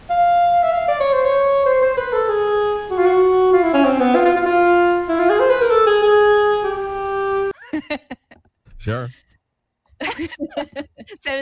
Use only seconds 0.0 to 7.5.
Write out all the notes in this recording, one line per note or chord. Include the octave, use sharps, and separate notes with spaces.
F5
E5
F5
D5
C#5
C5
C#5
C5
C5
B4
A4
G#4
F#4
F4
F#4
F4
E4
C#4
C4
B3
F4
F4
F4
F4
E4
F4
G#4
C5
B4
A#4
A4
G#4
G#4
G4